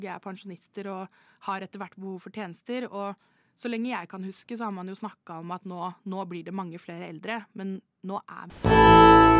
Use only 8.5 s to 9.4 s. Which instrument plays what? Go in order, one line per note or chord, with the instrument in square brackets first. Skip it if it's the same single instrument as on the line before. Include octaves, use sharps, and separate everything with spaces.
[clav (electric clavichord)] A1 [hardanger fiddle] E4 A4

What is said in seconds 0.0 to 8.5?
er pensjonister og har etter hvert behov for tjenester. Og så lenge jeg kan huske, så har man jo snakka om at nå, nå, blir det mange flere eldre. Men nå er